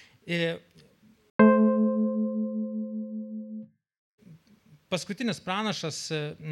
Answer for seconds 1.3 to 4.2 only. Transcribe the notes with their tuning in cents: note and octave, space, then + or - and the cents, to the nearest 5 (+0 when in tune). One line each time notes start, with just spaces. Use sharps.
A3 -25 C5 +0